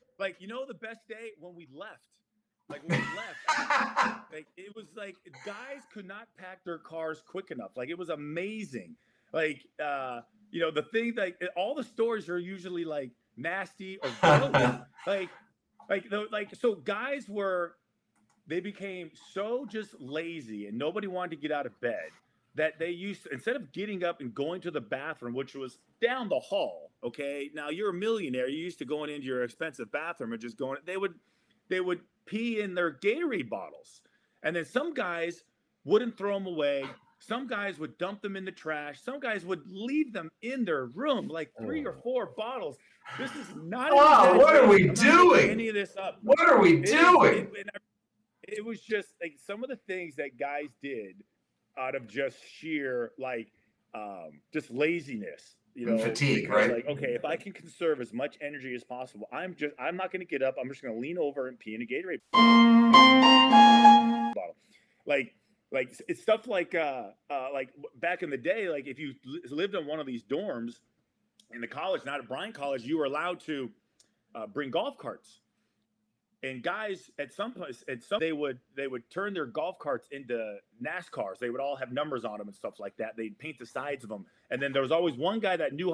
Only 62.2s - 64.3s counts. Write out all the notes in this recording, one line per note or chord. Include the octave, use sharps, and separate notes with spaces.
A#3 C6
C4 C6
A#5
A#3 G#5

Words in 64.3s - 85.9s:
bottle. Like like it's stuff like uh uh like back in the day like if you lived in one of these dorms in the college, not at Bryant College, you were allowed to uh, bring golf carts. And guys, at some place, at some they would they would turn their golf carts into NASCARs. They would all have numbers on them and stuff like that. They'd paint the sides of them, and then there was always one guy that knew